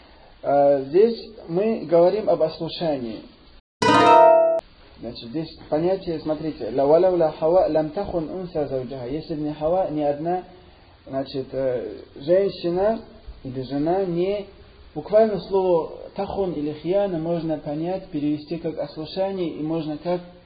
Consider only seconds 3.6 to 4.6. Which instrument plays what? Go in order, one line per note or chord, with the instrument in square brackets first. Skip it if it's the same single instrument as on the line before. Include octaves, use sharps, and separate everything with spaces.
[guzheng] B4
D#4
F4
A#4
E5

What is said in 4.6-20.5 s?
Значит, здесь понятие, смотрите, ла хава лам тахун унса. Если не хава, ни одна значит, женщина или жена не Буквально слово тахон или хьяна можно понять, перевести как ослушание и можно как